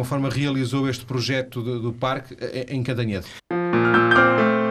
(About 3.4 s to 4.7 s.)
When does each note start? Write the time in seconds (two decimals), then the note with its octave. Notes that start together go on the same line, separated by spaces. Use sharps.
3.51 F3
3.73 A#2
3.85 F6
3.94 A#2 E6 G6
4.11 G6
4.15 C4 D6 F6
4.38 A3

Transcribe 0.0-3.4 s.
forma realizou este projeto do, do parque eh, em Cadanhedo.